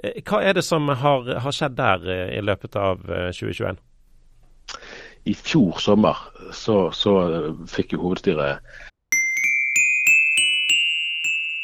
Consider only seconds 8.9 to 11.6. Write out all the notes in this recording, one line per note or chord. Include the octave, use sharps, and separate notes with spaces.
C7
C#7
D7
D#7
E7
F#7
F7
E7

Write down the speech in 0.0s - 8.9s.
Hva er det som har, har skjedd der i løpet av 2021? I fjor sommer så, så fikk jo hovedstyret